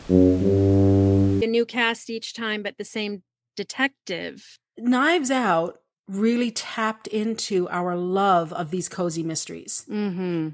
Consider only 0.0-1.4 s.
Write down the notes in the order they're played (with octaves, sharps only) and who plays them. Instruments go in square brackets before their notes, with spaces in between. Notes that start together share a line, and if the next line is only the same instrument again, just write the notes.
[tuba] F#2
G2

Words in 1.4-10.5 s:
a new cast each time, but the same detective. Knives Out really tapped into our love of these cozy mysteries. Mm-hmm.